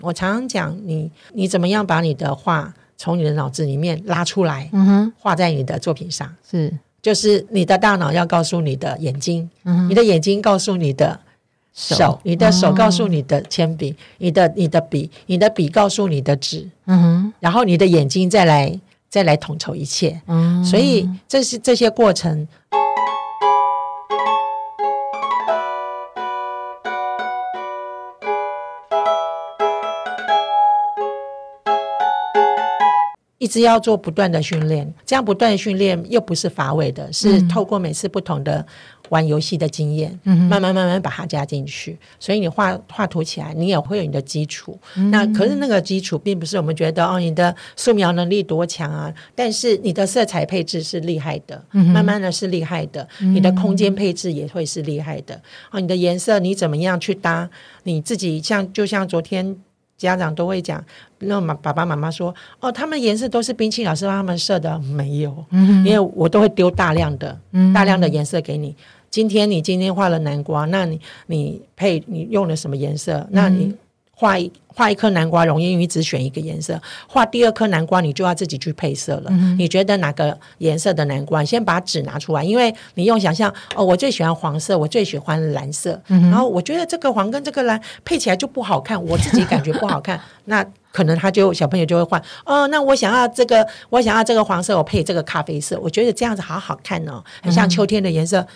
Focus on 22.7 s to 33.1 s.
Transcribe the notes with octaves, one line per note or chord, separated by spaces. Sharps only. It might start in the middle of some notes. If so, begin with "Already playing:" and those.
G#4 C#5 A5 C#6
B5
A5 C#6
G#4 C#5 B5 D6
G#4 C#5 C#6
B5
A5 C#6
G#4 C#5
D6
C#6
B5
A5
F#4 B4 D5 E5 G#5
F#4 B4 D5
F#4 B4 D5 F#5
F#5
F#4 B4 D5
G#4 B4 D5
G#4 B4 D5 E5
E5
G#4 B4 D5 E5
E5
F#5
F#5
G#4 B4 D5 E5 G#5
G#4 C#5
G#4 C#5 E5 G#5
F#5 A5
G#4 C#5 F#5 A5
F#5 A5
G#5 B5